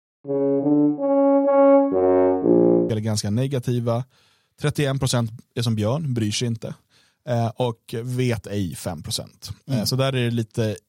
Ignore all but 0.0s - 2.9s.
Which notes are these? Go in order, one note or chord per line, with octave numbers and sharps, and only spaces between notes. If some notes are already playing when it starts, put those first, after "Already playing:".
C#3
D3
C#4
C#4
F#2
A#1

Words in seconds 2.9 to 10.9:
eller ganska negativa. 31 procent är som Björn, bryr sig inte. och vet ej 5 procent. Mm. Så där är det lite